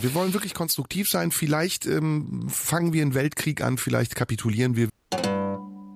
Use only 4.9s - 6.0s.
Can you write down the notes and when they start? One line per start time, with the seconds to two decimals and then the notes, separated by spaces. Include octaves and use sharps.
5.12 F#2
5.18 F2
5.23 G2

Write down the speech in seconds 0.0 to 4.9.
Wir wollen wirklich konstruktiv sein. Vielleicht ähm, fangen wir einen Weltkrieg an, vielleicht kapitulieren wir.